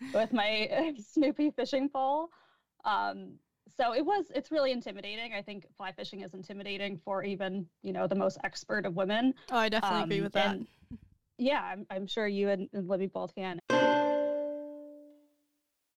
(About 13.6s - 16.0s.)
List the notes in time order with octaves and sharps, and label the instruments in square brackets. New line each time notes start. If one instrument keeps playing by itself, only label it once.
[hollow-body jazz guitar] D4 C5